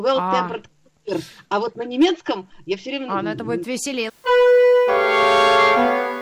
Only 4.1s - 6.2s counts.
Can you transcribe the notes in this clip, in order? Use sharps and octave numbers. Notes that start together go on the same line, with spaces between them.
B4
A3 G4 G#4 C#5 F5
B3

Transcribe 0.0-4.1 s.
well А. tempered. А вот на немецком я все время... А, ну это будет веселее.